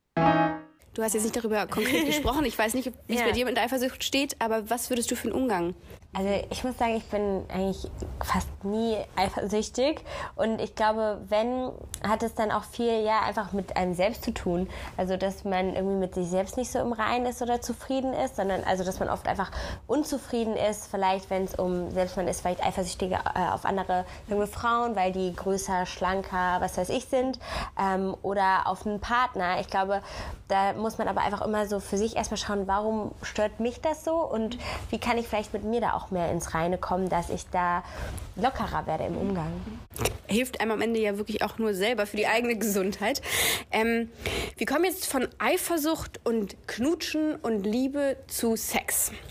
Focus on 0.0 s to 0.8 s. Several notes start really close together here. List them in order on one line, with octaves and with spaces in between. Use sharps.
E3 C#4 D#4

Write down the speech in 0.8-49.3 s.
Du hast jetzt nicht darüber konkret gesprochen. Ich weiß nicht, wie es Ja. bei dir mit Eifersucht steht, aber was würdest du für einen Umgang? Also ich muss sagen, ich bin eigentlich fast nie eifersüchtig und ich glaube, wenn, hat es dann auch viel ja einfach mit einem selbst zu tun. Also dass man irgendwie mit sich selbst nicht so im Reinen ist oder zufrieden ist, sondern also dass man oft einfach unzufrieden ist, vielleicht wenn es um, selbst man ist vielleicht eifersüchtig äh, auf andere junge Frauen, weil die größer, schlanker, was weiß ich sind ähm, oder auf einen Partner. Ich glaube, da muss man aber einfach immer so für sich erstmal schauen, warum stört mich das so und wie kann ich vielleicht mit mir da auch mehr ins Reine kommen, dass ich da lockerer werde im Umgang. Hilft einem am Ende ja wirklich auch nur selber für die eigene Gesundheit. Ähm, wir kommen jetzt von Eifersucht und Knutschen und Liebe zu Sex.